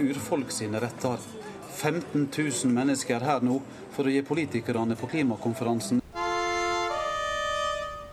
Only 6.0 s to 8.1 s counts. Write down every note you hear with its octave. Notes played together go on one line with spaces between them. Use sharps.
F4 A4 F5
D5 D#5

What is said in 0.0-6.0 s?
urfolk sine retter. 15 000 mennesker her nå for å gi politikerne på klimakonferansen